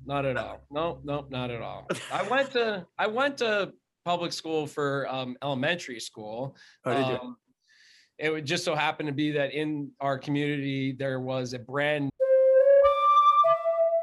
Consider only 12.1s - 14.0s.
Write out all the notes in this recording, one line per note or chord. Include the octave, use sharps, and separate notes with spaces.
C5
C#5
D6
E5